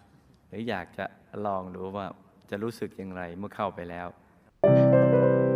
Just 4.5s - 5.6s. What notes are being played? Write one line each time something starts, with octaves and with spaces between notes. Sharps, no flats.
C3 E3 G3 D5
C5
C5
B4
C5